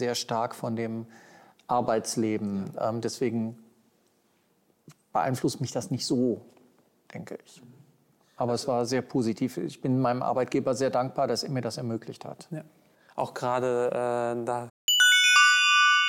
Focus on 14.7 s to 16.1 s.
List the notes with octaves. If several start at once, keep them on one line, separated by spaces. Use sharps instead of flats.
F#7
F#6
C#7
D#7
D6